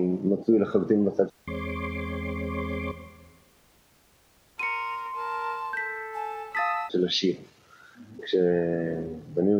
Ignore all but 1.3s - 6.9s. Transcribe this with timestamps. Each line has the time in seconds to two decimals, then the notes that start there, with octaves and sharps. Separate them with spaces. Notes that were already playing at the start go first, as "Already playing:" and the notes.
1.47 E2 G#3 C4 C#5 C6 D6
4.59 A#4 C6 C#7 D#7
5.16 A#4 A5
5.73 A4 G6 B6
6.14 G#5 A5
6.55 F5 A5 D#6 E6 A6 B6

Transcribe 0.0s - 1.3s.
מצוי לחלוטין בצד